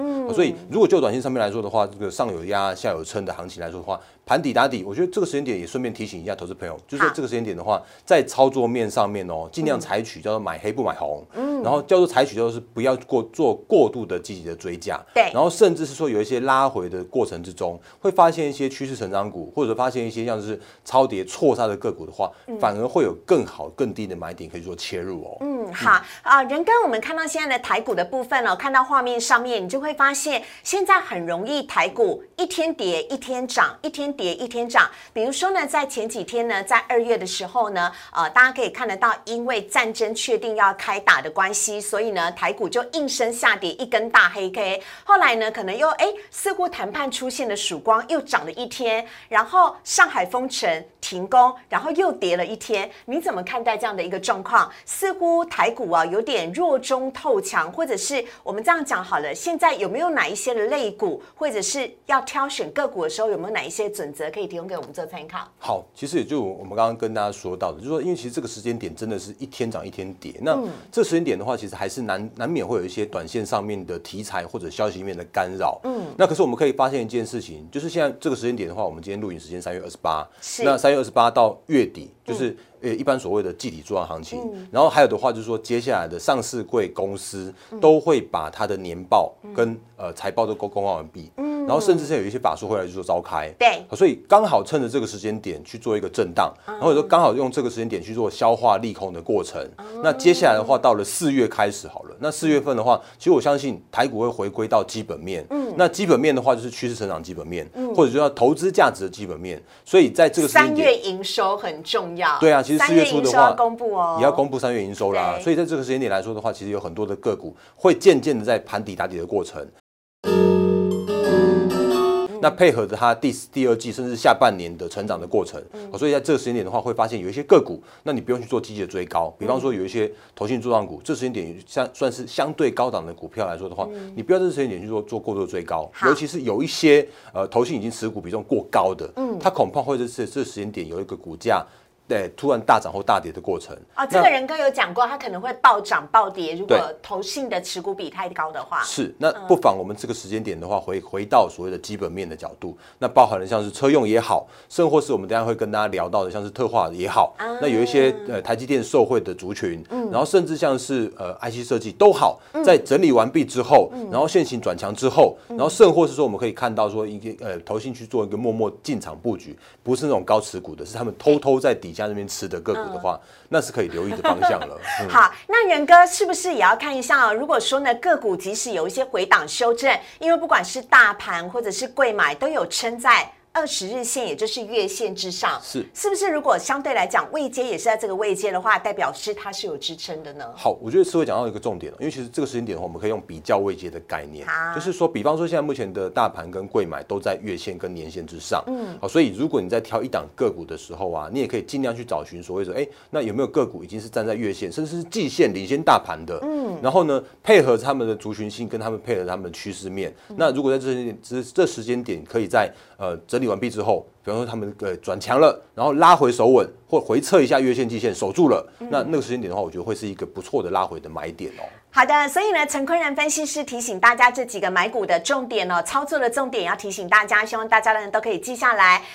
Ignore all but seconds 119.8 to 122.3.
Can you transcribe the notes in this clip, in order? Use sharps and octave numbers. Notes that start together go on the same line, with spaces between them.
F#2 G#3 A#4 A5
C6
G#3 D4
B1 F2 F#3 G3 D5 G#5
B2 C4 D5 E5 A#5
F4 F#4 F#5 A5 C#6 D#6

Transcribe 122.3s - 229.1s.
那配合着它第第二季甚至下半年的成长的过程，所以在这个时间点的话，会发现有一些个股，那你不用去做积极的追高。比方说有一些投信做账股，这时间点相算是相对高档的股票来说的话，你不要在这时间点去做做过度的追高。尤其是有一些呃投信已经持股比重过高的，嗯，它恐怕会在这这时间点有一个股价。对，突然大涨或大跌的过程啊，这个人哥有讲过，他可能会暴涨暴跌。如果投信的持股比太高的话，是那不妨我们这个时间点的话，回回到所谓的基本面的角度，那包含了像是车用也好，甚或是我们等下会跟大家聊到的，像是特化也好，那有一些呃台积电受惠的族群，嗯然后甚至像是呃 IC 设计都好，在整理完毕之后，然后现行转强之后，然后甚或是说我们可以看到说一个呃投信去做一个默默进场布局，不是那种高持股的，是他们偷偷在底下。那边吃的个股的话，那是可以留意的方向了。好，那元哥是不是也要看一下？如果说呢，个股即使有一些回档修正，因为不管是大盘或者是贵买，都有撑在。二十日线，也就是月线之上，是是不是？如果相对来讲，位阶也是在这个位阶的话，代表是它是有支撑的呢？好，我觉得是会讲到一个重点因为其实这个时间点的话，我们可以用比较位阶的概念，就是说，比方说现在目前的大盘跟贵买都在月线跟年线之上，嗯，好，所以如果你在挑一档个股的时候啊，你也可以尽量去找寻所谓的，哎，那有没有个股已经是站在月线，甚至是季线领先大盘的，嗯，然后呢，配合他们的族群性，跟他们配合他们的趋势面，那如果在这些这这时间点，可以在呃整理完毕之后。比方说他们呃转强了，然后拉回手稳，或回撤一下月线、季线守住了，那那个时间点的话，我觉得会是一个不错的拉回的买点哦。好的，所以呢，陈坤仁分析师提醒大家这几个买股的重点哦，操作的重点要提醒大家，希望大家呢都可以记下来。